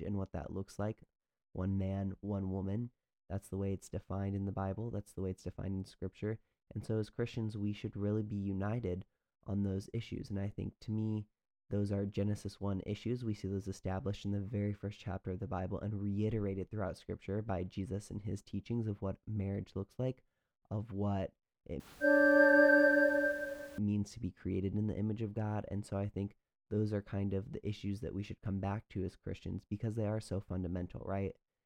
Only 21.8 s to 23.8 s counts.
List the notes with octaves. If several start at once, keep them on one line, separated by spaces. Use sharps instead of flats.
D4 C#5 D5 G6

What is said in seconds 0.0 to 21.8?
and what that looks like one man, one woman. That's the way it's defined in the Bible, that's the way it's defined in Scripture. And so, as Christians, we should really be united on those issues. And I think to me, those are Genesis 1 issues. We see those established in the very first chapter of the Bible and reiterated throughout Scripture by Jesus and his teachings of what marriage looks like, of what it